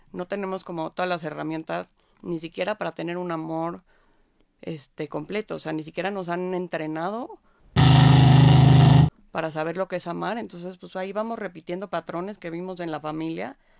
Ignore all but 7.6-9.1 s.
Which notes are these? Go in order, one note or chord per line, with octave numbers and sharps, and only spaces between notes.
D#2 C3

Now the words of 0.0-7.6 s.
No tenemos como todas las herramientas, ni siquiera para tener un amor este, completo, o sea, ni siquiera nos han entrenado